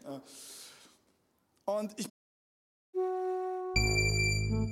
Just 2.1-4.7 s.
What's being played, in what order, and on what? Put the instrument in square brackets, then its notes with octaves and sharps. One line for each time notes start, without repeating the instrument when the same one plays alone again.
[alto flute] F#4
[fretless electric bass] G#1 [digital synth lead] D7
[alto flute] A3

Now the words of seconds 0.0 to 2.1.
Äh. Und ich